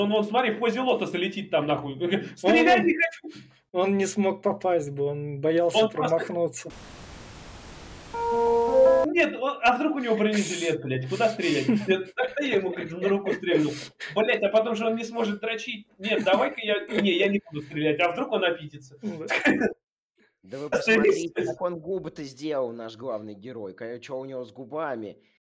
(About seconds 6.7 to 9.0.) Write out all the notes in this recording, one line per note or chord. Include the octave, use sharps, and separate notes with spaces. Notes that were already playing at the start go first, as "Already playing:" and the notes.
A#4
A#3
A5
C4
E4